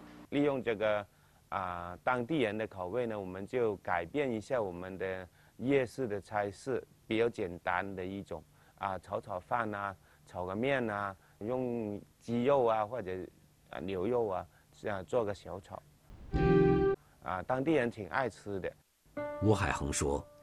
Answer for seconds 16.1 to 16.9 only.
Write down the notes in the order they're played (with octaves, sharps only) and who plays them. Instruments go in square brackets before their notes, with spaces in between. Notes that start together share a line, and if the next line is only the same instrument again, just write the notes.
[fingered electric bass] C2 C3 F3 [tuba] D#3 [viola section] G4